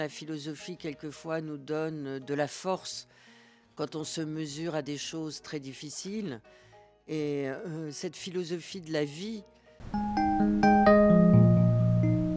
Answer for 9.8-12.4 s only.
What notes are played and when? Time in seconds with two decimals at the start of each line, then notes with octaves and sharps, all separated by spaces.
9.94 G#3 G#5
10.17 D#4 G5
10.40 G#3
10.63 G#3 G5
10.86 G#3 D#5
11.10 F3
11.34 A#2
11.57 A#2
11.80 F3
12.03 D#4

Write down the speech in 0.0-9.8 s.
La philosophie, quelquefois, nous donne de la force quand on se mesure à des choses très difficiles. Et euh, cette philosophie de la vie,